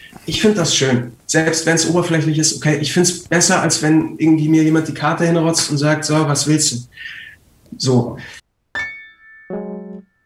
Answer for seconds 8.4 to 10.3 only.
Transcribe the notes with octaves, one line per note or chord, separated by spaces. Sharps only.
A6 C#7
F#3 G#3